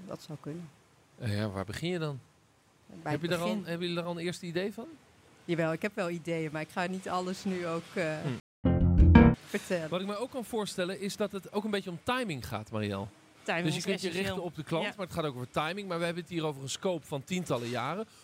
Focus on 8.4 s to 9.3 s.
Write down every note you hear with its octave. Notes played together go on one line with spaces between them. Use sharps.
F1 F2 C4
F2 C#3
E2 D4
E1 C2 E3 G3 A#3 B3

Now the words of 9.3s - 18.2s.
vertellen. Wat ik me ook kan voorstellen is dat het ook een beetje om timing gaat, Marielle. Timing dus je kunt je richten op de klant, ja. maar het gaat ook over timing. Maar we hebben het hier over een scope van tientallen jaren.